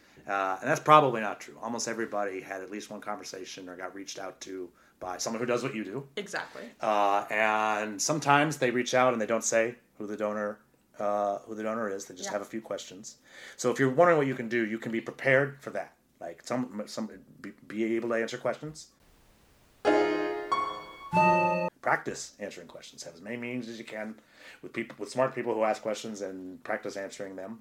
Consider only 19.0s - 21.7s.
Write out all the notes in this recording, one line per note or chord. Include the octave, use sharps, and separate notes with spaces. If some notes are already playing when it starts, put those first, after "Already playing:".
D#4 F4 G#4
C#6
F3 F#3 D#5 A5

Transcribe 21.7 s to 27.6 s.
Practice answering questions. Have as many meetings as you can with people with smart people who ask questions and practice answering them.